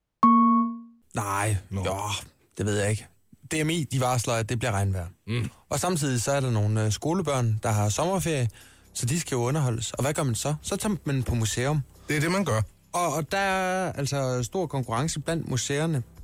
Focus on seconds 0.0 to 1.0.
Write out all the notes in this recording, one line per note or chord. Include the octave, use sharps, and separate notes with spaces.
A#3 C#6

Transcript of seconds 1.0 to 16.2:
Nej, Nå. jo, det ved jeg ikke. DMI, de varsler, at det bliver regnvejr. Mm. Og samtidig så er der nogle øh, skolebørn, der har sommerferie, så de skal jo underholdes. Og hvad gør man så? Så tager man på museum. Det er det, man gør. Og, og der er altså stor konkurrence blandt museerne